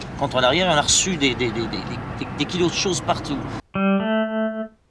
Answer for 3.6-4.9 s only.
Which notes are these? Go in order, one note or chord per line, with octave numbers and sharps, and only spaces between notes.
G3
A3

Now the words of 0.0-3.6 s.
contre l'arrière et on a reçu des, des, des, des- kilos de choses partout.